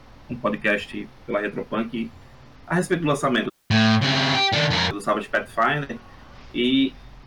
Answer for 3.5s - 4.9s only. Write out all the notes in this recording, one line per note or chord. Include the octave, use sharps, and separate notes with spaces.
A2
C#3 C4
G4
D#3 D4
F2 A#4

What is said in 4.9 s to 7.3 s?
do Savage Pathfinder e